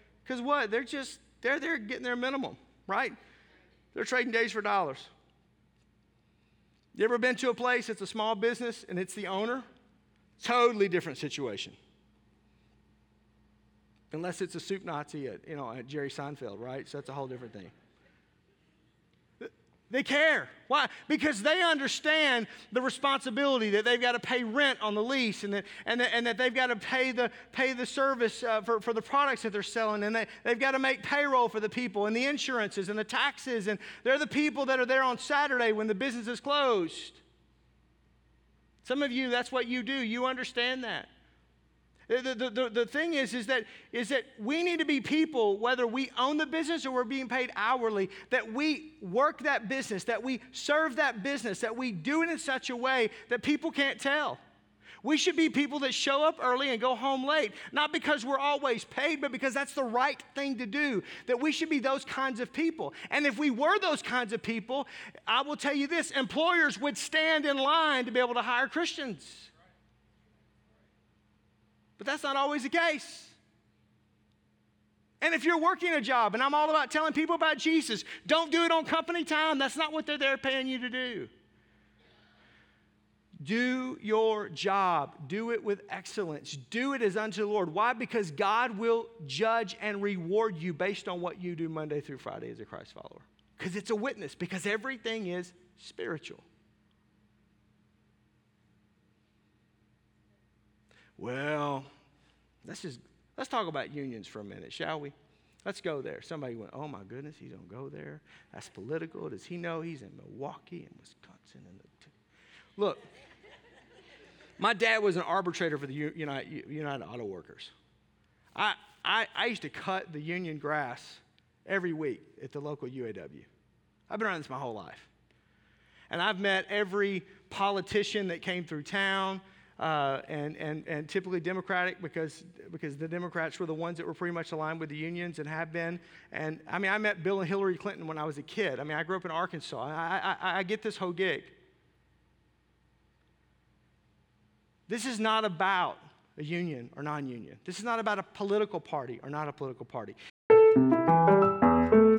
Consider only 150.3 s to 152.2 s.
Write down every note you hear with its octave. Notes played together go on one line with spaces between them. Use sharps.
A4
C3
E4
E3
G3
E6
E2
A3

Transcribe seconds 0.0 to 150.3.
Because what? They're just, they're there getting their minimum. right? They're trading days for dollars. You ever been to a place that's a small business and it's the owner? Totally different situation. Unless it's a soup Nazi at, you know, at Jerry Seinfeld, right? So that's a whole different thing. They care. Why? Because they understand the responsibility that they've got to pay rent on the lease and that, and that, and that they've got to pay the, pay the service uh, for, for the products that they're selling and they, they've got to make payroll for the people and the insurances and the taxes and they're the people that are there on Saturday when the business is closed. Some of you, that's what you do. You understand that. The, the, the, the, thing is, is that, is that we need to be people, whether we own the business or we're being paid hourly, that we work that business, that we serve that business, that we do it in such a way that people can't tell. We should be people that show up early and go home late, not because we're always paid, but because that's the right thing to do. That we should be those kinds of people. And if we were those kinds of people, I will tell you this employers would stand in line to be able to hire Christians. But that's not always the case. And if you're working a job, and I'm all about telling people about Jesus, don't do it on company time. That's not what they're there paying you to do. Do your job. Do it with excellence. Do it as unto the Lord. Why? Because God will judge and reward you based on what you do Monday through Friday as a Christ follower. Because it's a witness, because everything is spiritual. Well, let's just let's talk about unions for a minute, shall we? Let's go there. Somebody went, oh my goodness, he's gonna go there. That's political. Does he know he's in Milwaukee and Wisconsin? And look, my dad was an arbitrator for the United, United Auto Workers. I, I, I used to cut the union grass every week at the local UAW. I've been around this my whole life. And I've met every politician that came through town uh, and, and, and typically Democratic because, because the Democrats were the ones that were pretty much aligned with the unions and have been. And I mean, I met Bill and Hillary Clinton when I was a kid. I mean, I grew up in Arkansas. I, I, I get this whole gig. This is not about a union or non union. This is not about a political party or not a political party.